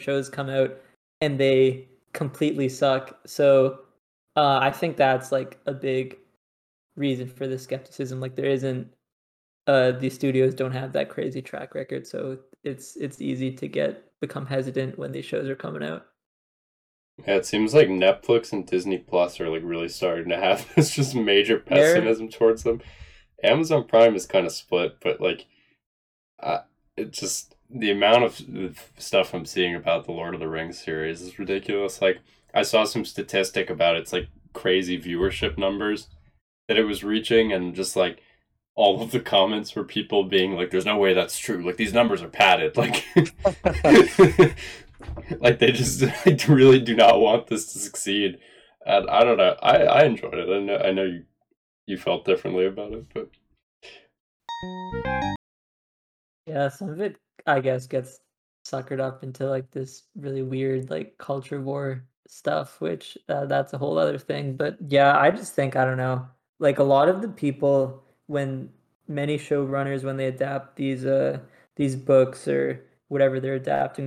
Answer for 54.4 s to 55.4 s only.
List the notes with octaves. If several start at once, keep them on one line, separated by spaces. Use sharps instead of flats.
A#5
F#3
B1 A#4
C2 C5 G5 G#5
G1 G2 D4 A#5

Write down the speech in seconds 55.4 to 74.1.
yeah, some of it I guess gets suckered up into like this really weird like culture war stuff, which uh, that's a whole other thing. But yeah, I just think I don't know. Like a lot of the people when many showrunners when they adapt these uh these books or whatever they're adapting,